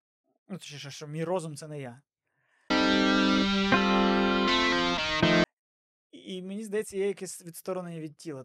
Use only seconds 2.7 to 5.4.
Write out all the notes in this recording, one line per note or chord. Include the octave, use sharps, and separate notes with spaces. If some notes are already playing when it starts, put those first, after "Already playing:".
Already playing: G3 C4 D#4 A4
C4 F4 A4
A3
F3
D#3
D#3 F3 A3 D#4